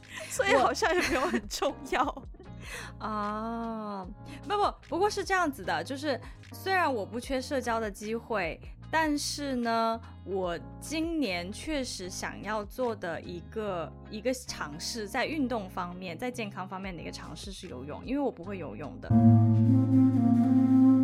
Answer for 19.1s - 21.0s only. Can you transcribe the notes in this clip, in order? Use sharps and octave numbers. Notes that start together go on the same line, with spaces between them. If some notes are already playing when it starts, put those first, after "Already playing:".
Already playing: A2 A#3
C4
C4
C4
A#3
A#3
C4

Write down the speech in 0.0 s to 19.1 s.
所以好像也没有很重要啊。不不，不过是这样子的，就是虽然我不缺社交的机会。但是呢，我今年确实想要做的一个一个尝试，在运动方面，在健康方面的一个尝试是游泳，因为我不会游泳的。